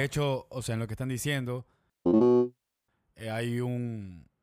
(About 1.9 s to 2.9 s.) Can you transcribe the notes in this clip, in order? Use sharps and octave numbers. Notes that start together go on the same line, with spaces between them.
F2
A2
B2